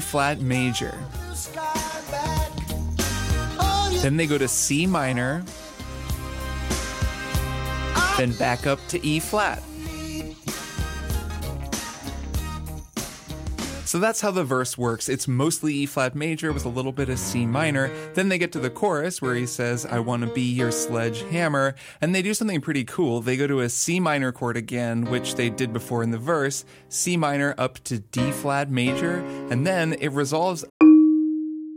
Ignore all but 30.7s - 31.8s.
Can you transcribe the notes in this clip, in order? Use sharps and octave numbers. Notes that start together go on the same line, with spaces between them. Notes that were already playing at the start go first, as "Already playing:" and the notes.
D#4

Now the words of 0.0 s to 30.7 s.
flat major. Then they go to C minor, then back up to E flat. So that's how the verse works. It's mostly E flat major with a little bit of C minor. Then they get to the chorus where he says, I want to be your sledgehammer. And they do something pretty cool. They go to a C minor chord again, which they did before in the verse, C minor up to D flat major, and then it resolves